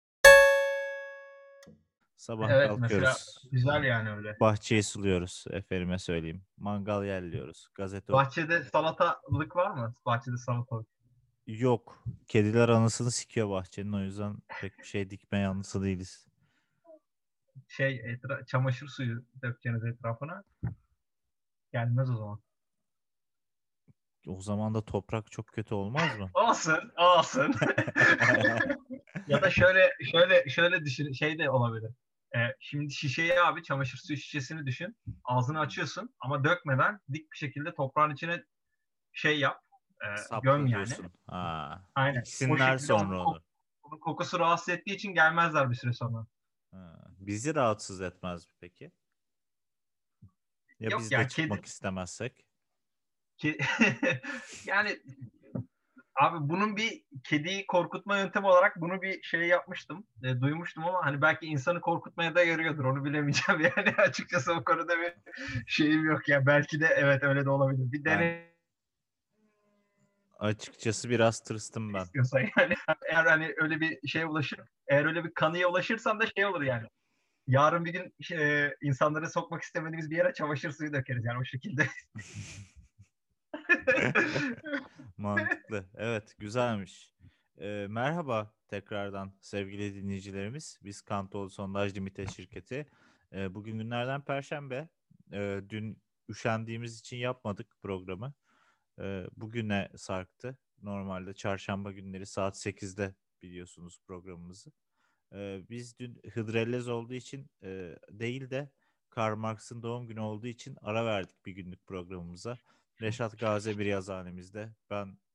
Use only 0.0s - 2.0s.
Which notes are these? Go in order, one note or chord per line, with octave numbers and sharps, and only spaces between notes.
C#5 A5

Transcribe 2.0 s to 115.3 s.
Sabah Evet, kalkıyoruz. mesela Güzel yani öyle. Bahçeyi suluyoruz efendime söyleyeyim. Mangal yerliyoruz. Gazete Bahçede salatalık var mı? Bahçede salatalık. yok. Kediler anasını sikiyor bahçenin o yüzden pek bir şey dikme yanlısı değiliz. Şey etra- çamaşır suyu dökeceğiniz etrafına. Gelmez o zaman. O zaman da toprak çok kötü olmaz mı? Olsun, olsun. ya da şöyle şöyle şöyle düşün şey de olabilir. Ee, şimdi şişeyi abi çamaşır suyu şişesini düşün. Ağzını açıyorsun ama dökmeden dik bir şekilde toprağın içine şey yap. E, göm yani. diyorsun. Ha. Aynen. Şekilde sonra onu. onun kokusu rahatsız ettiği için gelmezler bir süre sonra. Ha. Bizi rahatsız etmez mi peki? Ya Yok biz ya, de kedi- çıkmak istemezsek? Ki, yani abi bunun bir kediyi korkutma yöntemi olarak bunu bir şey yapmıştım. e, duymuştum ama hani belki insanı korkutmaya da yarıyordur. Onu bilemeyeceğim yani açıkçası o konuda bir şeyim yok ya. Belki de evet öyle de olabilir. Bir Ben- dene Açıkçası biraz tırstım ben. istiyorsan yani. Eğer hani öyle bir şeye ulaşır, eğer öyle bir kanıya ulaşırsan da şey olur yani. Yarın bir gün e, insanları sokmak istemediğimiz bir yere çamaşır suyu dökeriz yani o şekilde. Mantıklı. Evet, güzelmiş. Ee, merhaba tekrardan sevgili dinleyicilerimiz. Biz Kantol Sondaj Limite şirketi. Ee, bugün günlerden Perşembe. Ee, dün üşendiğimiz için yapmadık programı. Ee, bugüne sarktı. Normalde çarşamba günleri saat 8'de biliyorsunuz programımızı. Ee, biz dün Hıdrellez olduğu için e, değil de Karl Marx'ın doğum günü olduğu için ara verdik bir günlük programımıza. Reşat Gazi bir yazhanemizde, ben